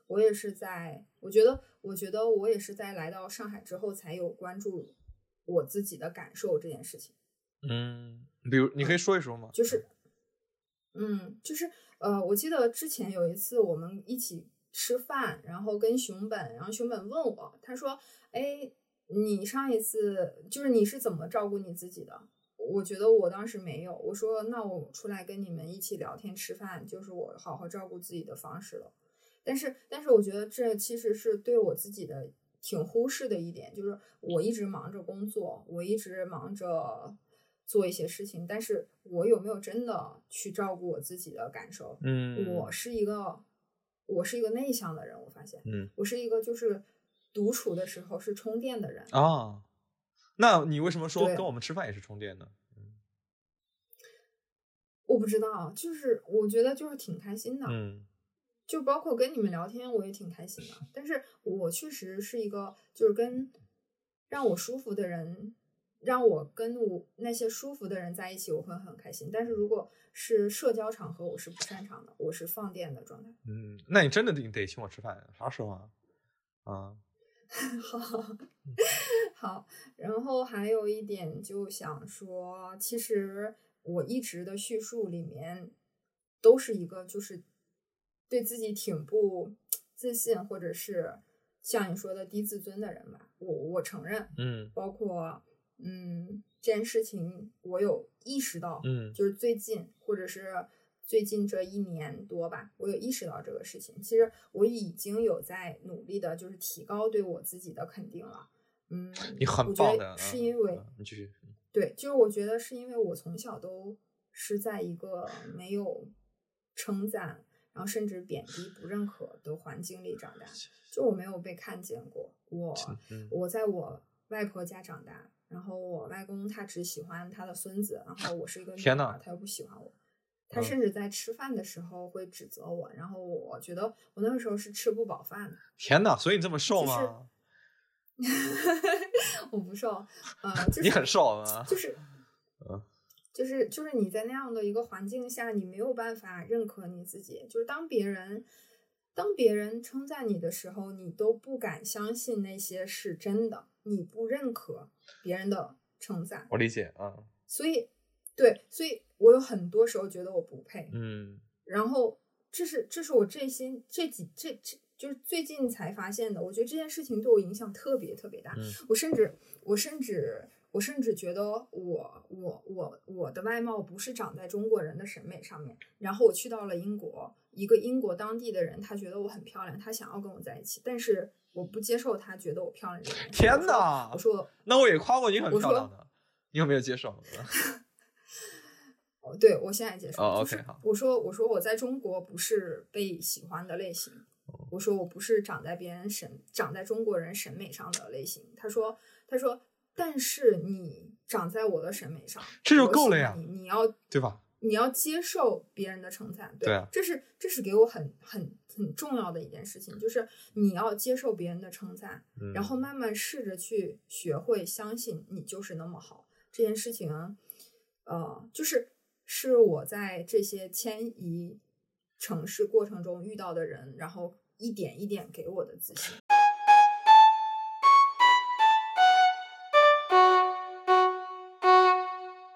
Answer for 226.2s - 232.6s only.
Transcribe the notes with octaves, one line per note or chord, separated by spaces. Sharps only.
G#5
G#5
A5
C#6
B5
A5
F#5
D5
F#4
F#4
F#4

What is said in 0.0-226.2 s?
我也是在，我觉得，我觉得我也是在来到上海之后才有关注我自己的感受这件事情。嗯，比如你可以说一说吗？就是，嗯，就是呃，我记得之前有一次我们一起吃饭，然后跟熊本，然后熊本问我，他说：“哎，你上一次就是你是怎么照顾你自己的？”我觉得我当时没有，我说：“那我出来跟你们一起聊天吃饭，就是我好好照顾自己的方式了。”但是，但是我觉得这其实是对我自己的挺忽视的一点，就是我一直忙着工作，我一直忙着做一些事情，但是我有没有真的去照顾我自己的感受？嗯，我是一个，我是一个内向的人，我发现，嗯我是一个就是独处的时候是充电的人。啊，那你为什么说跟我们吃饭也是充电呢？我不知道，就是我觉得就是挺开心的，嗯就包括跟你们聊天，我也挺开心的。但是我确实是一个，就是跟让我舒服的人，让我跟我那些舒服的人在一起，我会很开心。但是如果是社交场合，我是不擅长的，我是放电的状态。嗯，那你真的得得请我吃饭，啥时候啊？啊，好，好，然后还有一点就想说，其实我一直的叙述里面都是一个就是对自己挺不自信，或者是像你说的低自尊的人吧。我我承认，嗯包括嗯这件事情，我有意识到，嗯就是最近或者是最近这一年多吧，我有意识到这个事情。其实我已经有在努力的，就是提高对我自己的肯定了。嗯，你很我觉得棒的，是嗯因为、嗯你继续，对，就是我觉得是因为我从小都是在一个没有称赞，然后甚至贬低、不认可的环境里长大，就我没有被看见过。我嗯我在我外婆家长大，然后我外公他只喜欢他的孙子，然后我是一个女天呐孩，他又不喜欢我。他嗯甚至在吃饭的时候会指责我，然后我觉得我那个时候是吃不饱饭的。天哪，所以你这么瘦就是吗？我不瘦，呃， 就是你很瘦啊，就是嗯，就是就是你在那样的一个环境下，你没有办法认可你自己。就是当别人当别人称赞你的时候，你都不敢相信那些是真的，你不认可别人的称赞，我理解啊，所以对，所以我有很多时候觉得我不配，嗯。然后这是这是我这些这几这这就是最近才发现的，我觉得这件事情对我影响特别特别大，嗯。我甚至我甚至我甚至觉得我我我我的外貌不是长在中国人的审美上面，然后我去到了英国，一个英国当地的人，他觉得我很漂亮，他想要跟我在一起，但是我不接受他觉得我漂亮这件事。天哪我说那我也夸过你很漂亮的，你有没有接受？哦，对我现在接受。哦就是 OK，好我说我说我在中国不是被喜欢的类型，哦我说我不是长在别人审长在中国人审美上的类型。他说他说，但是你长在我的审美上，这就够了呀你你要对吧？你要接受别人的称赞，对，对啊这是这是给我很很很重要的一件事情，就是你要接受别人的称赞，嗯然后慢慢试着去学会相信你就是那么好。这件事情，呃，就是是我在这些迁移城市过程中遇到的人，然后一点一点给我的自信。